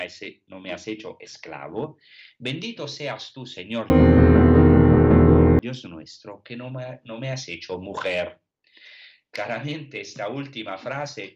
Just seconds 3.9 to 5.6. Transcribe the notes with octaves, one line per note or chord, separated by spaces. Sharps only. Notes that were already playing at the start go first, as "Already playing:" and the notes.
Already playing: E2 D#3 C4
E1
E1
E2
D#3
E1
E1
E2
D#3